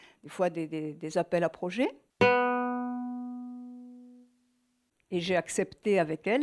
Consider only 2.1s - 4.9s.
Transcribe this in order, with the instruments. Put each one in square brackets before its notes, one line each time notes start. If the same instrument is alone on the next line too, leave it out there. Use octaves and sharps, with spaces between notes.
[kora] B3 B4